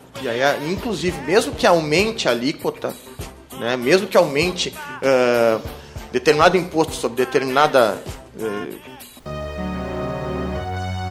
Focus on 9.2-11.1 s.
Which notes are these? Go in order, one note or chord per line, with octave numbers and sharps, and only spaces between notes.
D2 D#5
D2
F#3
C3
D2
D2
D2
C3
F#2 F#5
F#2 F#5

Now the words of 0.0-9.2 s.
E aí, a- inclusive, mesmo que aumente a alíquota, né, mesmo que aumente ah, determinado imposto sobre determinada, eh,